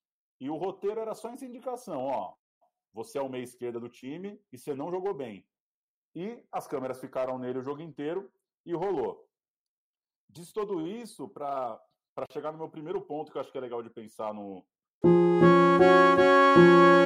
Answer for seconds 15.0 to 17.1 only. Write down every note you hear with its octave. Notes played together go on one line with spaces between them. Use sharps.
F3 G#4
F3 C#4 C#5
C#4 F#4 C#5
C#4 F#4 C#5
F3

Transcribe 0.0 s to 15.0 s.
E o roteiro era só essa indicação, ó. Você é o meia esquerda do time e você não jogou bem. E as câmeras ficaram nele o jogo inteiro e rolou. Diz tudo isso para chegar no meu primeiro ponto que eu acho que é legal de pensar no,